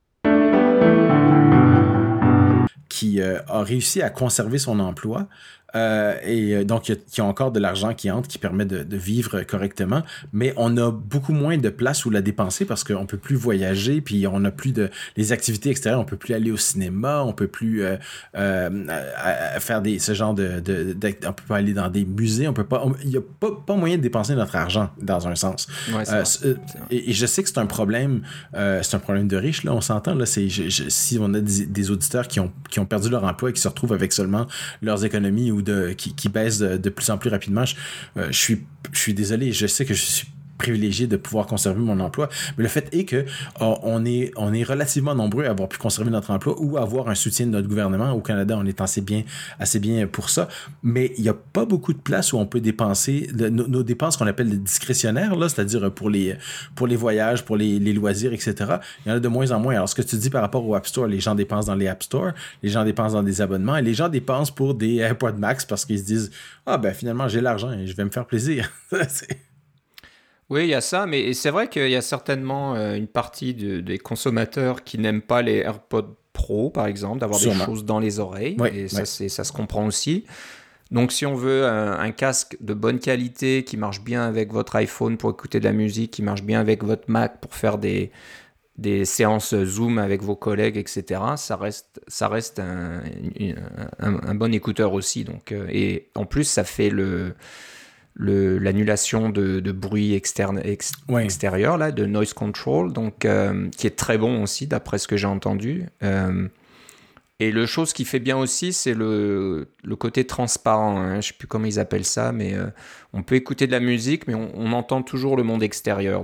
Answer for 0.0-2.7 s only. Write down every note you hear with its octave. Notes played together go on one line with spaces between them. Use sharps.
A3 D4
G3 B3
E3 A3
A2 D3
A2 D3
G2 B2
A2
A2
G2 B2
B2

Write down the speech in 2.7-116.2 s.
qui a réussi à conserver son emploi, euh, et euh, donc, il y, a encore de l'argent qui entre, qui permet de, vivre correctement, mais on a beaucoup moins de place où la dépenser parce qu'on peut plus voyager, puis on a plus de les activités extérieures, on peut plus aller au cinéma, on peut plus euh, faire des ce genre de, de, on peut pas aller dans des musées, on peut pas, il y a pas, pas moyen de dépenser notre argent dans un sens. et, je sais que c'est un problème, c'est un problème de riches là, on s'entend là, c'est si on a des, auditeurs qui ont qui ont perdu leur emploi et qui se retrouvent avec seulement leurs économies ou qui, baisse de, plus en plus rapidement. Euh, je, suis, je suis désolé, je sais que je suis privilégié de pouvoir conserver mon emploi. Mais le fait est que oh, on est on est relativement nombreux à avoir pu conserver notre emploi ou avoir un soutien de notre gouvernement. Au Canada, on est assez bien assez bien pour ça. Mais il n'y a pas beaucoup de place où on peut dépenser nos, dépenses qu'on appelle discrétionnaires, là, c'est-à-dire pour les pour les voyages, pour les, les, loisirs, etc. Il y en a de moins en moins. Alors ce que tu dis par rapport au App Store, les gens dépensent dans les App Store, les gens dépensent dans des abonnements et les gens dépensent pour des AirPods Max parce qu'ils se disent ah ben finalement j'ai l'argent et je vais me faire plaisir. Oui, il y a ça, mais c'est vrai qu'il y a certainement euh, une partie des consommateurs qui n'aiment pas les AirPods Pro, par exemple, d'avoir des choses dans les oreilles. et ça, ça se comprend aussi. Donc, si on veut un, casque de bonne qualité qui marche bien avec votre iPhone pour écouter de la musique, qui marche bien avec votre Mac pour faire des, des séances Zoom avec vos collègues, etc., ça reste, ça reste un, un, bon écouteur aussi. Donc, euh, et en plus, ça fait le l'annulation de, de, bruit externe, extérieur, là, de noise control, donc, euh, qui est très bon aussi, d'après ce que j'ai entendu. Euh, et le chose qui fait bien aussi, c'est le, le, côté transparent. Hein. Je sais plus comment ils appellent ça, mais euh, on peut écouter de la musique, mais on, on entend toujours le monde extérieur.